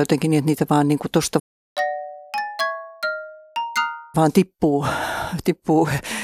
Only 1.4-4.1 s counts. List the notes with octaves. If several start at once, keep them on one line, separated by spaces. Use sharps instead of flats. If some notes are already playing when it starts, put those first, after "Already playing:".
D5 F#5 A#6
G#5 A6
E5 C#6 G#6
D#5 F6
A#5
A#5 D#6 F6 F#6 C7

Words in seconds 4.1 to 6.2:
vaan tippuu, tippuu